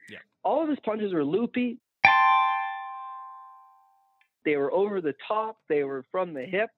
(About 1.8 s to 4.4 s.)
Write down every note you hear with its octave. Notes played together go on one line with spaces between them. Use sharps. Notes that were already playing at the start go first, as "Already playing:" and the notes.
G5 A5 C6